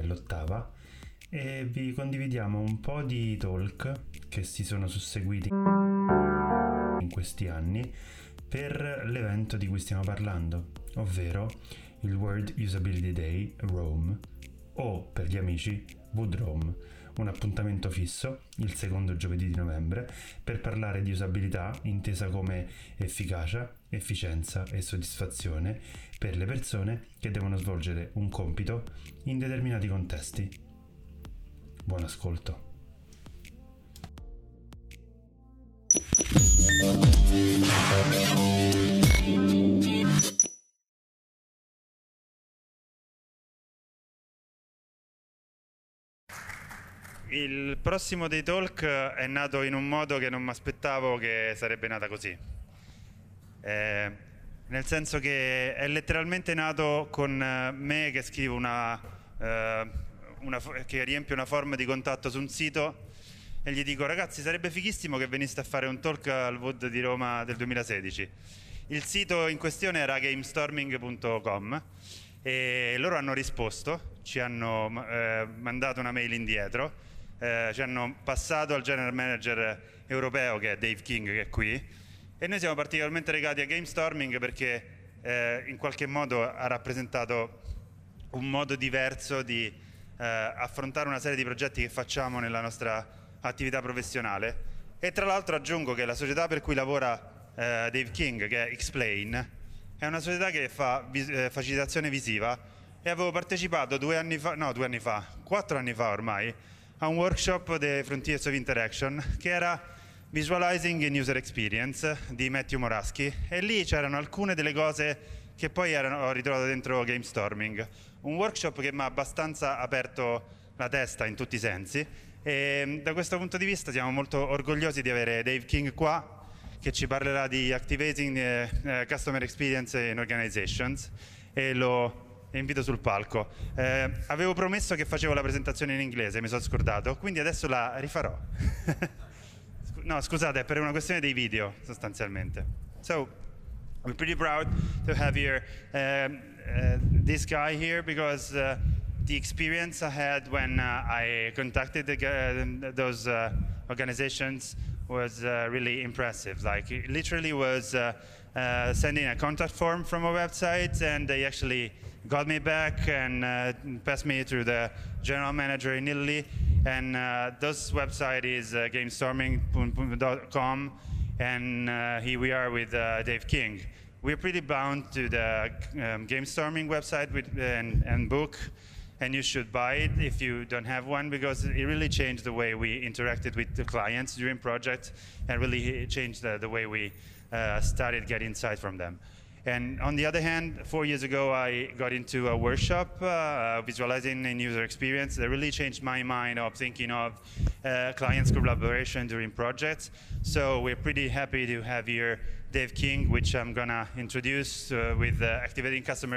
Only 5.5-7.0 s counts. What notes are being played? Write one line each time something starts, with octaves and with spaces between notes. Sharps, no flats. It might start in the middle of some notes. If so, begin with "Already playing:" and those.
Already playing: G3
G3
D2
A#3